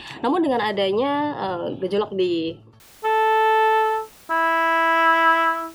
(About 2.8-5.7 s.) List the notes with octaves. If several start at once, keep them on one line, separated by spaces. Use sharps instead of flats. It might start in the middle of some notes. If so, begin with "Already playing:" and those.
A4
E4